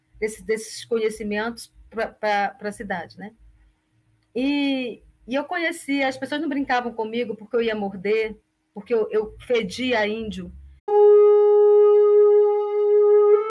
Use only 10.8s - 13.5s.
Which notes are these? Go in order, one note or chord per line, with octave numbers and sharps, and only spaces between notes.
G#4
A4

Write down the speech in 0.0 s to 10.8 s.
desse, desses conhecimentos para a cidade, né? E, e eu conhecia, as pessoas não brincavam comigo porque eu ia morder, porque eu, eu fedia índio,